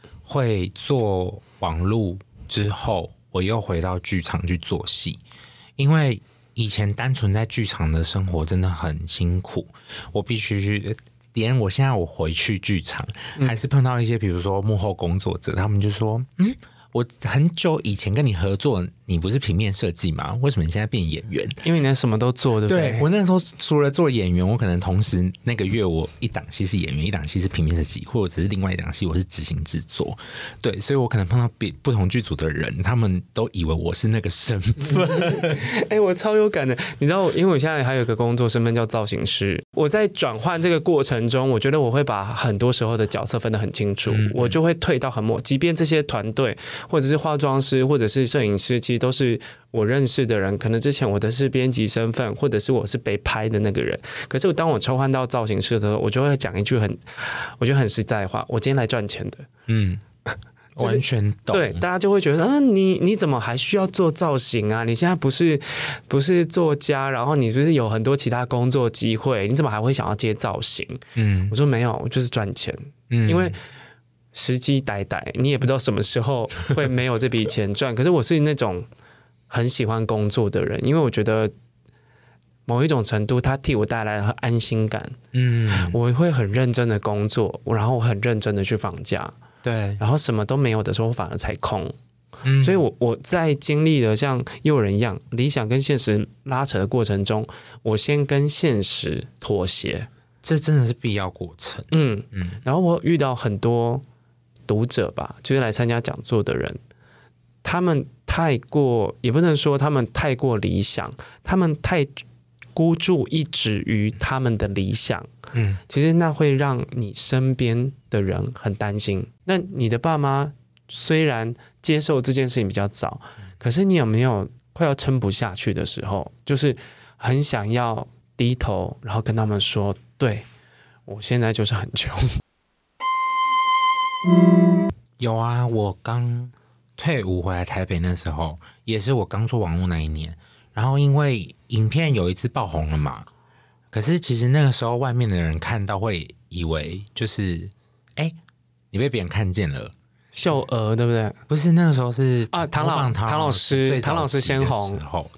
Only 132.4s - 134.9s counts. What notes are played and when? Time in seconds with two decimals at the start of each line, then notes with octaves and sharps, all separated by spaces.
133.01 C6
134.25 F3 G3 E4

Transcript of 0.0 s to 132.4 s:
会做网路之后，我又回到剧场去做戏，因为以前单纯在剧场的生活真的很辛苦，我必须去。连我现在我回去剧场，还是碰到一些比如说幕后工作者，他们就说：“嗯。”我很久以前跟你合作，你不是平面设计吗？为什么你现在变演员？因为你什么都做，对不对？对，我那时候除了做演员，我可能同时那个月我一档戏是演员，一档戏是平面设计，或者只是另外一档戏我是执行制作。对，所以我可能碰到比不同剧组的人，他们都以为我是那个身份。哎、欸，我超有感的，你知道，因为我现在还有一个工作身份叫造型师。我在转换这个过程中，我觉得我会把很多时候的角色分得很清楚，嗯嗯，我就会退到很末。即便这些团队。或者是化妆师，或者是摄影师，其实都是我认识的人。可能之前我的是编辑身份，或者是我是被拍的那个人。可是我当我抽换到造型师的时候，我就会讲一句很，我觉得很实在的话：我今天来赚钱的。嗯，就是、完全懂。对，大家就会觉得，嗯、啊，你你怎么还需要做造型啊？你现在不是不是作家，然后你不是有很多其他工作机会，你怎么还会想要接造型？嗯，我说没有，我就是赚钱。嗯，因为。时机待待，你也不知道什么时候会没有这笔钱赚。可是我是那种很喜欢工作的人，因为我觉得某一种程度，它替我带来了安心感。嗯，我会很认真的工作，然后我很认真的去放假。对，然后什么都没有的时候，反而才空。嗯，所以我我在经历了像诱人一样理想跟现实拉扯的过程中，我先跟现实妥协，这真的是必要过程。嗯嗯，然后我遇到很多。读者吧，就是来参加讲座的人，他们太过，也不能说他们太过理想，他们太孤注一掷于他们的理想。嗯，其实那会让你身边的人很担心。那你的爸妈虽然接受这件事情比较早，可是你有没有快要撑不下去的时候，就是很想要低头，然后跟他们说：“对，我现在就是很穷。”